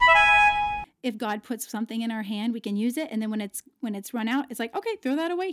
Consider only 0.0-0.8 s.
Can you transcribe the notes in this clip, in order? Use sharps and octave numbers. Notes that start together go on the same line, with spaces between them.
B5
E5
G#5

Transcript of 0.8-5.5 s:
if God puts something in our hand, we can use it and then when it's when it's run out, it's like, okay, throw that away.